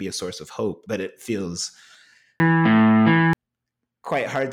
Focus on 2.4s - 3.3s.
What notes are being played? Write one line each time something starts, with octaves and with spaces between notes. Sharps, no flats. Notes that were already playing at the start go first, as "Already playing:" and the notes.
Already playing: E3
A2
E3